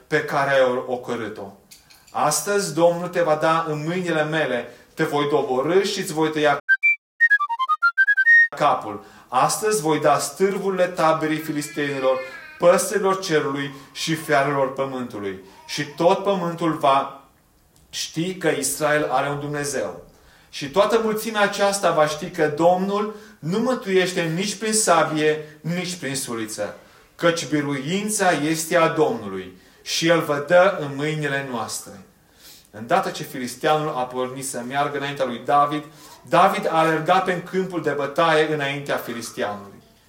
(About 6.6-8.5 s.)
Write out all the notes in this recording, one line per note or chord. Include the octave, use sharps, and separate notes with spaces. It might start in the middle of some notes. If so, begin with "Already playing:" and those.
G6
D7
A#6
G#6
D6
A#5
C6
D#6
F6
G6
G#6
G6
A#6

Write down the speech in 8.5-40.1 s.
capul. Astăzi voi da stârvurile taberii filistenilor păsărilor cerului și fiarelor pământului. Și tot pământul va ști că Israel are un Dumnezeu. Și toată mulțimea aceasta va ști că Domnul nu mântuiește nici prin sabie, nici prin suliță. Căci biruința este a Domnului și El vă dă în mâinile noastre. Îndată ce filisteanul a pornit să meargă înaintea lui David, David a alergat pe câmpul de bătaie înaintea filisteanului.